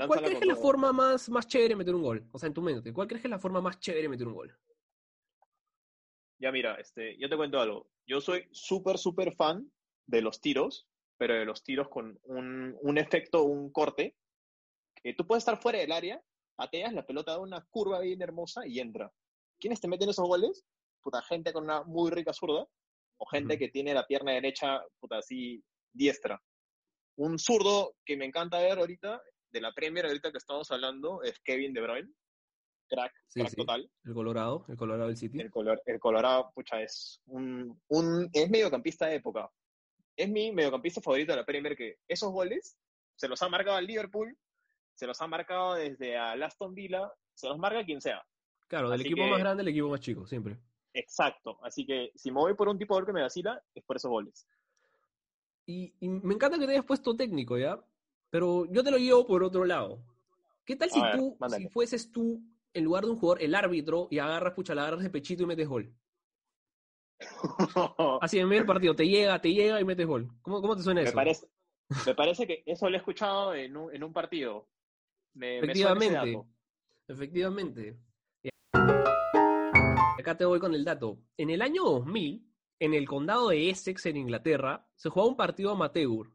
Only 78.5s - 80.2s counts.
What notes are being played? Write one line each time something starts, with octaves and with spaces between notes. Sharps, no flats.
C2 B2 E6 F6
G4 G#4 C#5
E5 D#6
D#4 G#4 G5 A5 A#5
E2 A2 C3 C#7
A5 C6